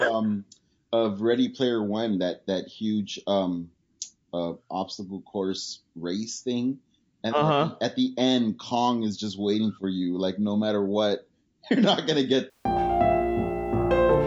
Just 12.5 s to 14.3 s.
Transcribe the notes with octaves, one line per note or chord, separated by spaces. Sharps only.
A#1 A#2 G5
G5
F5
A#1 A#2 E5
A#1 A#2
A#1 A#2
C5
D3 A4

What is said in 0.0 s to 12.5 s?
um of Ready Player One, that that huge um uh, obstacle course race thing. And Uh-huh. at, the, at the end, Kong is just waiting for you. Like no matter what, you're not gonna get